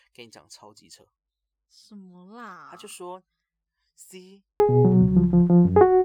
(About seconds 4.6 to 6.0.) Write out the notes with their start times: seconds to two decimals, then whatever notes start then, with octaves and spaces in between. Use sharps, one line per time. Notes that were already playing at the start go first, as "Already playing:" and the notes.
Already playing: G#4
4.69 B2
4.85 F#3
5.01 C#2
5.17 F3
5.33 F3
5.49 F3
5.65 F#2
5.76 G#4
5.81 F#4